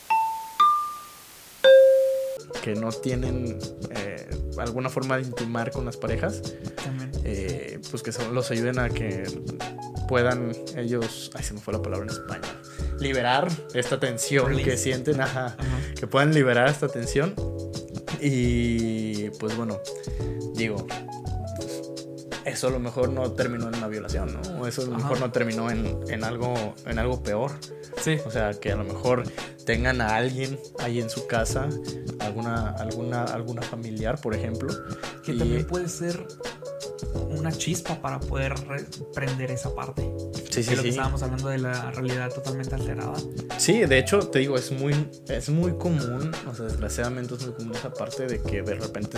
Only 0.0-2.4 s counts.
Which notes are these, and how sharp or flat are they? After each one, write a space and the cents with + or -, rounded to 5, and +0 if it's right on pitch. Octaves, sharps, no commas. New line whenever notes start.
A5 +20
D6 +30
C5 +30